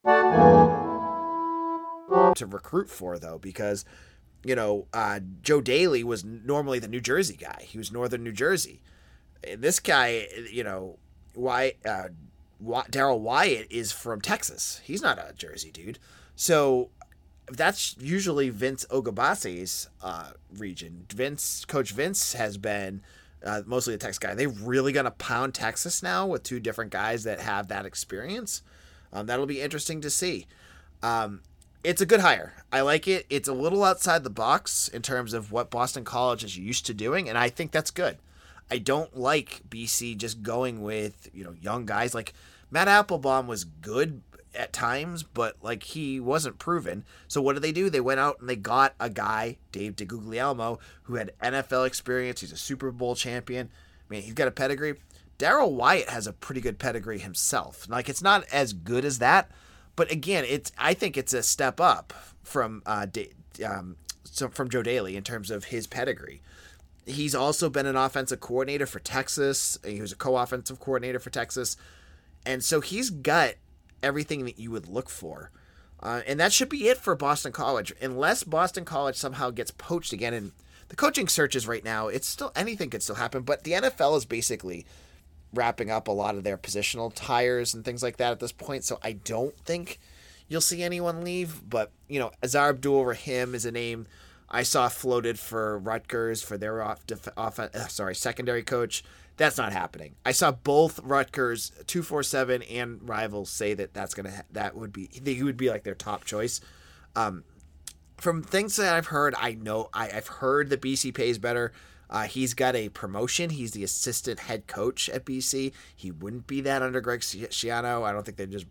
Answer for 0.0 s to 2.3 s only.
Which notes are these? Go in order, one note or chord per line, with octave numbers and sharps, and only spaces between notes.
A3 F#4 D5 F#5 A5
E2 G2 E3 A3 A#3 G#5
E4
F3 F#3 F#4 G4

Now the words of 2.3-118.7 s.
to recruit for, though, because, you know, uh, Joe Dailey was normally the New Jersey guy. He was Northern New Jersey this guy, you know, why uh, Darrell Wyatt is from Texas. He's not a Jersey dude. So that's usually Vince Oghobaase's uh, region. Vince, Coach Vince has been uh, mostly a Texas guy. They really gonna pound Texas now with two different guys that have that experience. Um, that'll be interesting to see. Um, it's a good hire. I like it. It's a little outside the box in terms of what Boston College is used to doing, and I think that's good. I don't like BC just going with, you know, young guys. Like Matt Applebaum was good at times, but like he wasn't proven. So what did they do? They went out and they got a guy, Dave DeGuglielmo, who had NFL experience. He's a Super Bowl champion. I mean, he's got a pedigree. Darrell Wyatt has a pretty good pedigree himself. Like it's not as good as that, but again, it's I think it's a step up from uh, um, so from Joe Dailey in terms of his pedigree. He's also been an offensive coordinator for Texas. He was a co-offensive coordinator for Texas, and so he's got everything that you would look for. Uh, and that should be it for Boston College, unless Boston College somehow gets poached again. And the coaching searches right now, it's still anything could still happen. But the NFL is basically wrapping up a lot of their positional tires and things like that at this point. So I don't think you'll see anyone leave. But you know, Aazaar Abdul-Rahim is a name I saw floated for Rutgers for their off, def, off uh, sorry secondary coach. That's not happening. I saw both Rutgers two four seven and rivals say that that's gonna ha- that would be he would be like their top choice. Um, from things that I've heard, I know I, I've heard that BC pays better. Uh, he's got a promotion. He's the assistant head coach at BC. He wouldn't be that under Greg Schiano. I don't think they'd just